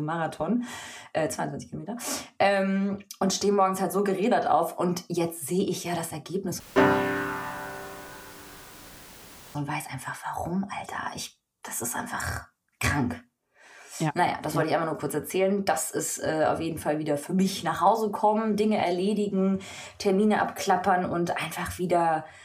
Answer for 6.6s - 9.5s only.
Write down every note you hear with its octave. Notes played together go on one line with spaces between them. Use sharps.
A#1 G2 C3 G3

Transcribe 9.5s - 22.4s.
und weiß einfach, warum, Alter. Ich, das ist einfach krank. Ja. Naja, das wollte ich einmal nur kurz erzählen. Das ist äh, auf jeden Fall wieder für mich nach Hause kommen, Dinge erledigen, Termine abklappern und einfach wieder